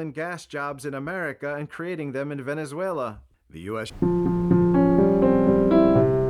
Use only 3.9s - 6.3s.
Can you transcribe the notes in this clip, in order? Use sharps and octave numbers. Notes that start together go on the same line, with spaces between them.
F3
F3
F3
C#4
G3
C4
G3
E4
C3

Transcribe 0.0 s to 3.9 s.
and gas jobs in America and creating them in Venezuela? The U.S.